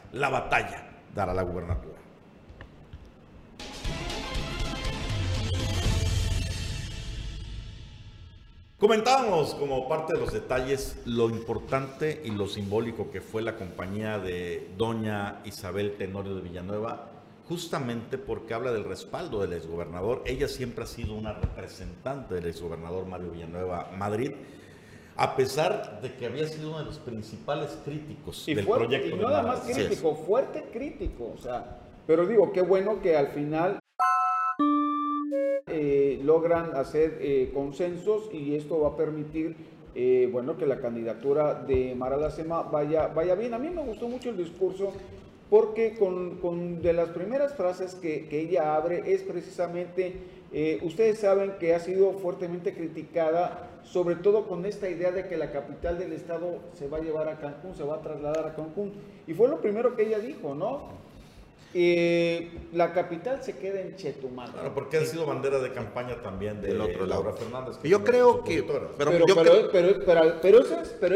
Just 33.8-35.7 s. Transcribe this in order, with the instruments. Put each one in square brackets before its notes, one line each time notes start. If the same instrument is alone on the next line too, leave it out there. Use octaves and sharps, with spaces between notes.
[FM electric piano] F#5 C6 F#6 [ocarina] E6
[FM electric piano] D4 [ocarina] D6
[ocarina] C#5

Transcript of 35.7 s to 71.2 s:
eh, logran hacer eh, consensos y esto va a permitir, eh, bueno, que la candidatura de Mara Lacema vaya, vaya bien. A mí me gustó mucho el discurso porque con, con de las primeras frases que, que ella abre es precisamente, eh, ustedes saben que ha sido fuertemente criticada, sobre todo con esta idea de que la capital del estado se va a llevar a Cancún, se va a trasladar a Cancún. Y fue lo primero que ella dijo, ¿no? Eh, la capital se queda en Chetumal. Claro, porque ha sido bandera de campaña también de Del otro lado. Laura Fernández. que Yo creo que- pero- Pero, yo pero, creo- pero, pero, pero eso es- pero